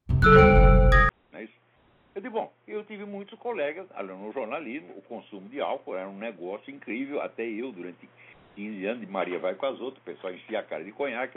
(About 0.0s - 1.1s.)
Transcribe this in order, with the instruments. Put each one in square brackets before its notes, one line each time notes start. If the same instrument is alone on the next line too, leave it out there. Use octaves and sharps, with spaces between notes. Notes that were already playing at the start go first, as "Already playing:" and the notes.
[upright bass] F#2 C3
[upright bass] F#3 [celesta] A4 E6 F#6
[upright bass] C#2 G3 [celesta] C5 G5 D7
[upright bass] F#1 B1
[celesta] D#6 G#6 A#6